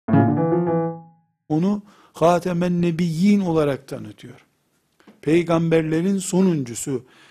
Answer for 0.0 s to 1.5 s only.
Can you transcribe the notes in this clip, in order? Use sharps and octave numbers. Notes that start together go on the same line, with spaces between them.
A2 C#3
A#2
D3
E3
F3
E3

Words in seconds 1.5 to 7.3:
onu hatemen nebiyyin olarak tanıtıyor. Peygamberlerin sonuncusu.